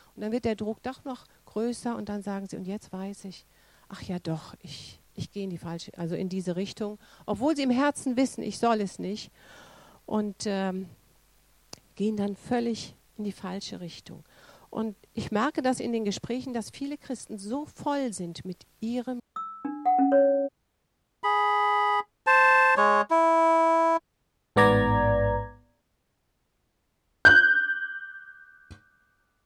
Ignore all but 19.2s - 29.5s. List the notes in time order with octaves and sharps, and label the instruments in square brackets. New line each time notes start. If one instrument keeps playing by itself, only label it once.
[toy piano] E6
D4
F#5
C#4
C#5
[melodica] G#4 B5
C5 A5
G#3 C#5
E4
[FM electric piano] A1 G#2 B3 D5 A#5 G#6
[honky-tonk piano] F#6 G6